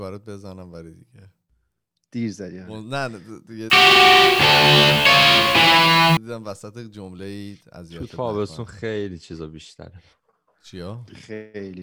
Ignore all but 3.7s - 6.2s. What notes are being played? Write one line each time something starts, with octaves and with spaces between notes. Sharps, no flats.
F#4 G4
D2 A4
F4 C#5
E3